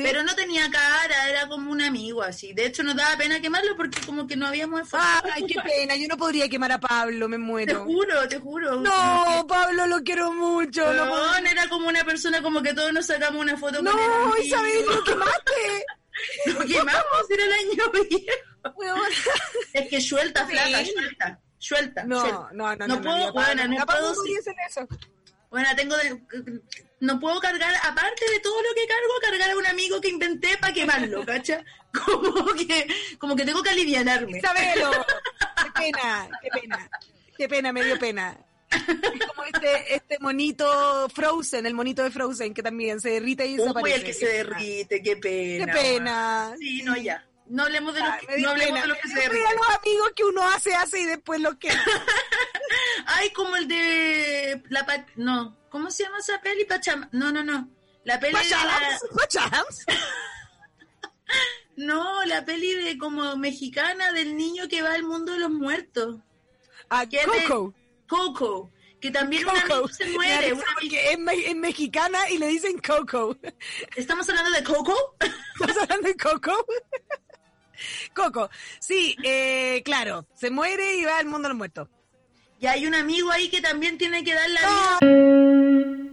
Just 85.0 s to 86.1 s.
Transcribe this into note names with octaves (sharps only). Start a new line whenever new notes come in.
C#4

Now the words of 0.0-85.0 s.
Pero no tenía cara, era como un amigo así. De hecho, nos daba pena quemarlo porque como que no habíamos esforzado. Ay, qué pena. Yo no podría quemar a Pablo, me Te muero. juro, te juro. No, Pablo, lo quiero mucho. No, Weón, era como una persona como que todos nos sacamos una foto con no él. Isabel, lo quemaste. Lo quemamos, era el año viejo. Es que suelta, flaca, suelta. Suelta. No, suelta. no, no, No no. puedo, Pablo, no puedo, eso. Bueno, tengo de- no puedo cargar, aparte de todo lo que cargo, cargar a un amigo que inventé para quemarlo, ¿cacha? Como que, como que tengo que alivianarme. Isabelo, qué pena, qué pena, qué pena, me dio pena. Es como este, este monito Frozen, el monito de Frozen, que también se derrite y Uy, desaparece. el que se derrite, qué pena. Qué pena. Sí, no, ya. No hablemos de lo Ah, dio no hablemos de lo que se derrite. los amigos que uno hace, hace y después lo que. Ay, como el de la pa- no, ¿cómo se llama esa peli? Pacham no, no, no. La peli de la, Pachams, pachams. no, la peli de como mexicana del niño que va al mundo de los muertos. A ¿Qué de- Coco. Que también un amigo se muere. es, me- es mexicana y le dicen Coco. ¿Estamos hablando de Coco? ¿Estás hablando de Coco? Coco. Sí, eh, claro. Se muere y va al mundo de los muertos. Y hay un amigo ahí que también tiene que dar la vida.